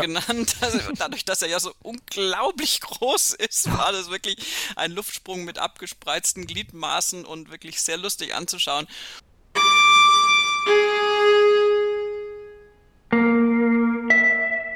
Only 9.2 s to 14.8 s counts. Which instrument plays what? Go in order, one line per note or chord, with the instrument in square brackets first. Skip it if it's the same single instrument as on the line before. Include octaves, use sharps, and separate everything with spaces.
[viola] D6
G#4
[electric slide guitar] A#3
E5